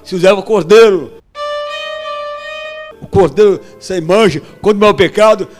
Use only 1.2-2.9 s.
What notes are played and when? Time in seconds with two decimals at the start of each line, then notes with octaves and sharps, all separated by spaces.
1.35 D5
1.69 D#5
2.03 D5
2.36 D#5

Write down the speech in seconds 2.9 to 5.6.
o cordeiro sem mancha, quando mais o pecado,